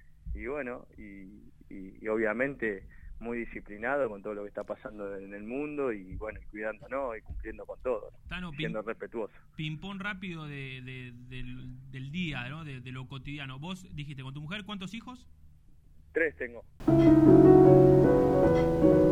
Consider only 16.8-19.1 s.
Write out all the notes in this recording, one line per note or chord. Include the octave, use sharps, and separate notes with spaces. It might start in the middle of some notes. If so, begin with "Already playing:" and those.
C#2 E4
D#4
C#3 F#3 E4
F#4
C#2 C#5
C#3 F#3 B4
C#5
E2 B4
D#3 F#3 C#5
B4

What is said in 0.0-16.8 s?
y bueno, y, y- y obviamente muy disciplinado con todo lo que está pasando en el mundo, y bueno, y cuidándonos y cumpliendo con todo, ¿no? Tano, siendo respetuoso. ping-pong rápido de, de- del, del día, ¿no? De, de lo cotidiano. Vos dijiste, con tu mujer, ¿cuántos hijos? Tres tengo.